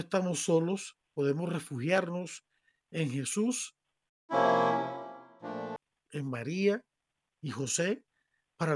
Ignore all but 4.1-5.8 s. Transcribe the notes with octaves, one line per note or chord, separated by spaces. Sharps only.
C3 F3 A#3 C#4 E4
A#2 F3 A3 D4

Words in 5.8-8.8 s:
en María y José, para